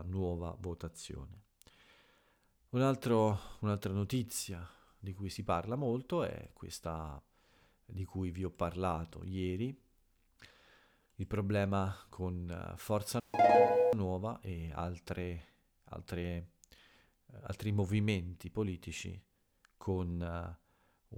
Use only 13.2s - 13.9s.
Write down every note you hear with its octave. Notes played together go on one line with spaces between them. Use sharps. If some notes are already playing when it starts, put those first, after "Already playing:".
G#5
F5
D#5
G#5
B4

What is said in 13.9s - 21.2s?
Nuova e altre, altre, altri movimenti politici con uh,